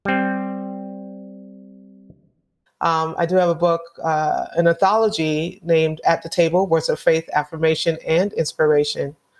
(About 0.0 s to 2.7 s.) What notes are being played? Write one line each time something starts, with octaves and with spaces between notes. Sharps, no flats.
G3 C4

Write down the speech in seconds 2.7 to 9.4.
um, I do have a book, uh, an anthology named At the Table: Words of Faith, Affirmation, and Inspiration